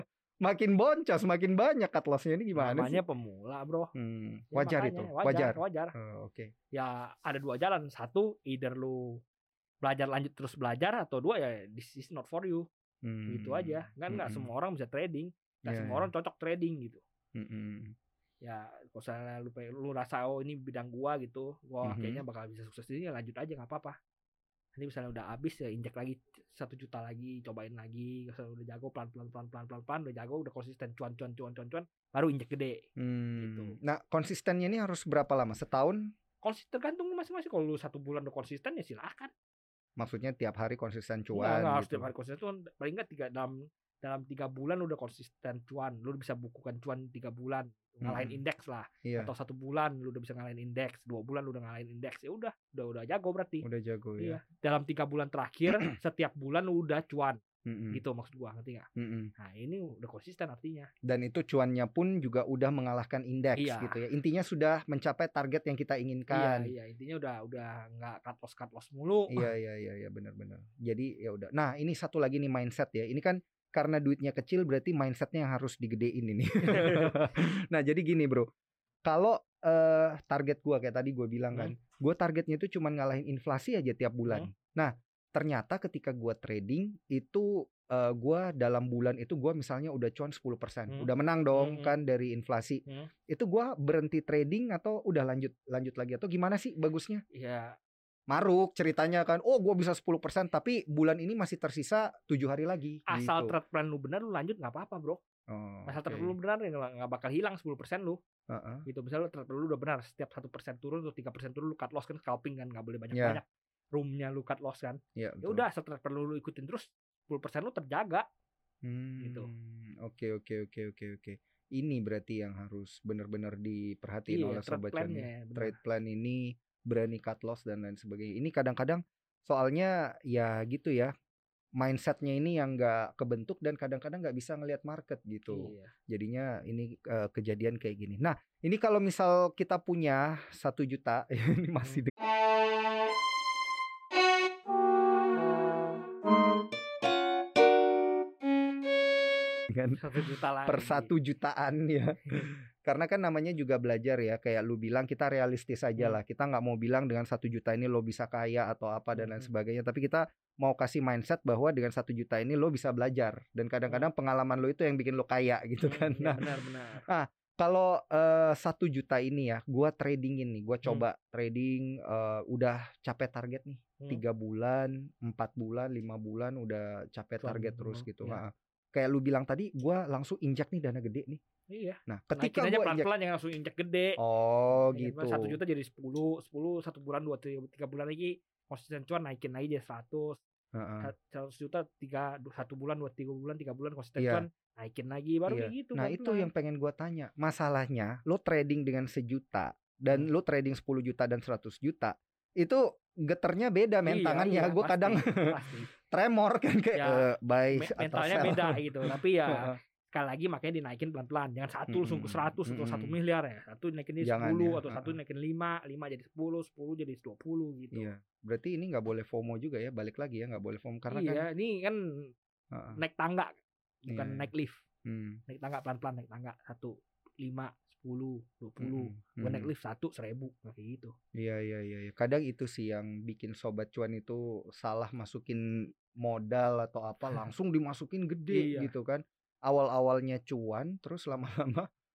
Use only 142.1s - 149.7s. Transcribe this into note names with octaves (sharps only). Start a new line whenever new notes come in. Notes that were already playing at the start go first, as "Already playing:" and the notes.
A3
C6
F#4
A#3 F#4 G4
E3
G#3 A3 D#4 C6
D5
C#4 F4 F#5
D4 F#4 A#4
C#4
C#5